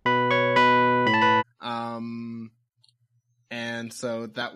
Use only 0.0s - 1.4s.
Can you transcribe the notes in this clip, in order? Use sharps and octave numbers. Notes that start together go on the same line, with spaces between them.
B2 B4 B5
C#5 C#6
B2 B4 B5
A2 B5
A5
B4 B5